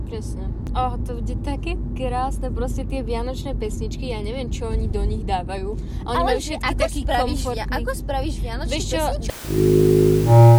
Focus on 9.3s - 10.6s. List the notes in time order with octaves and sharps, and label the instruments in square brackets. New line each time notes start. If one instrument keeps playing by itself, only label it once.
[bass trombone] G#1
[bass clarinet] A#2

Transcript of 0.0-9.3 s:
Presne. Oh, to bude také krásne, proste tie vianočné pesničky, ja neviem, čo oni do nich dávajú. Oni Ale majú všetky ako taký spravíš komfort Ja, ako spravíš vianočnú Vieš čo, pesničku?